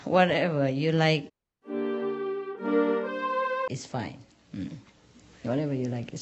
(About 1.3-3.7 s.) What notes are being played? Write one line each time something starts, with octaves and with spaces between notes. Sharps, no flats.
D3 A#3 D4 G4
G3 A#3 D4 A#4
C5